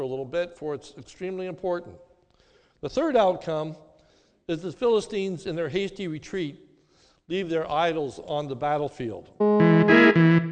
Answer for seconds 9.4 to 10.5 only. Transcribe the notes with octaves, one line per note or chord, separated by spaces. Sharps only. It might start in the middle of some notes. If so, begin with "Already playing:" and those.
Already playing: G#3
E3
A#3 E4 G#4
E3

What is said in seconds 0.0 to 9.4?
a little bit, for it's extremely important. The third outcome is the Philistines, in their hasty retreat, leave their idols on the battlefield,